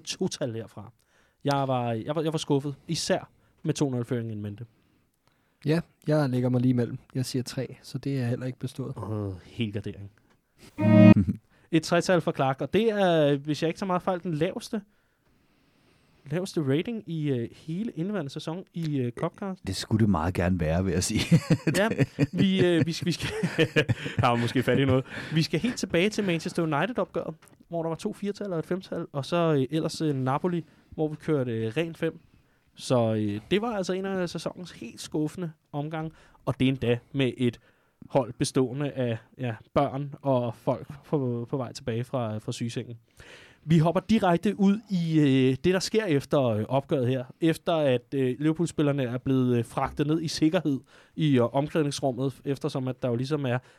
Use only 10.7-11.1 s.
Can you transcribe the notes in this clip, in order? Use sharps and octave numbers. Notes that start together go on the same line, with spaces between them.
A2 F#3 D#4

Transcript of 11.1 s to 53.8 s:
Et tretal for Clark, og det er, hvis jeg ikke så meget fejl, den laveste laveste rating i øh, hele indværende sæson i øh, Copcast. Det skulle det meget gerne være, vil jeg sige. ja, vi, øh, vi, vi skal... har måske fat i noget. Vi skal helt tilbage til Manchester United-opgøret, hvor der var to firetal og et femtal, og så øh, ellers øh, Napoli, hvor vi kørte øh, rent fem. Så øh, det var altså en af sæsonens helt skuffende omgang, og det endda med et hold bestående af ja, børn og folk på, på vej tilbage fra, fra sygesengen. Vi hopper direkte ud i øh, det, der sker efter øh, opgøret her. Efter at øh, Liverpool-spillerne er blevet øh, fragtet ned i sikkerhed i øh, omklædningsrummet, eftersom at der jo ligesom er